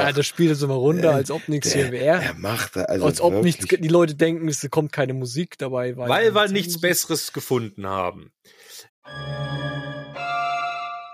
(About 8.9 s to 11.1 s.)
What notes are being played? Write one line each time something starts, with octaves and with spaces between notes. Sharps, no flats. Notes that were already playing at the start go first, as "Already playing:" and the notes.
D2 C#3 D5 G#6
F5 D6 E6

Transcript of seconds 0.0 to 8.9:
ja, das spielt es immer runter, Äh, als ob nichts der- hier wäre. Er macht da also als ob nichts, die Leute denken, es kommt keine Musik dabei. Weil wir nichts nichts Musik- Besseres gefunden haben.